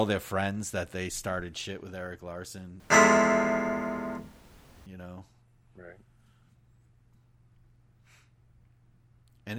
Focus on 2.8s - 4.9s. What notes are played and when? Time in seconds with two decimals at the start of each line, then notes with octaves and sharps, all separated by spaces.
2.90 E2 C3 F3 G#3 A3 E5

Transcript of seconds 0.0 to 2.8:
their friends that they started shit with Erik Larsen,